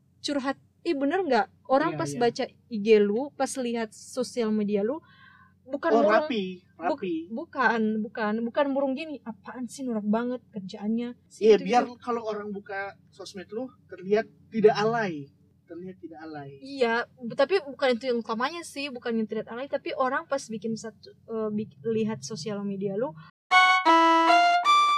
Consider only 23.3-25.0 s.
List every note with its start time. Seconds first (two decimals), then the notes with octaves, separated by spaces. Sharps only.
23.51 F#5 C#6
23.85 E4
24.27 F5
24.65 D6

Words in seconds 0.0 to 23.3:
curhat ih bener nggak? Orang Iya, pas iya. baca IG lu pas lihat sosial media lu bukan oh murung rapi rapi. bukan bukan bukan murung gini. Apaan sih norak banget kerjaannya? Iya itu biar gitu. kalau orang buka sosmed lu terlihat tidak alay. Terlihat tidak alay. Iya tapi bukan itu yang utamanya sih bukan yang terlihat alay tapi orang pas bikin satu eh, bik- lihat sosial media lu